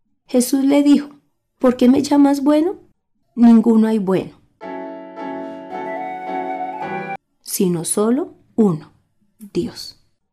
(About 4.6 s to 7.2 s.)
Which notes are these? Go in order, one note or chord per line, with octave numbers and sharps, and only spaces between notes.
F#3 C#4 E4 A4
F#3 C#4 E4 A4
F#3 C#4 E4 A4 F#5
E5
F#5
F#3 C#4 E4 A4
A5
E3 G3 B3 F#4 C#5 G5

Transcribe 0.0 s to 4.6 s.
Jesús le dijo, ¿por qué me llamas bueno? Ninguno hay bueno,